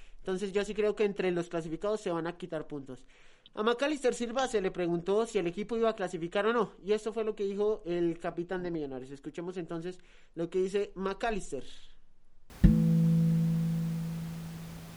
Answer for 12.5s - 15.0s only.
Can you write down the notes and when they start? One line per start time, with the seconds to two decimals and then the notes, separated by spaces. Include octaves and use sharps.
12.64 E3 A3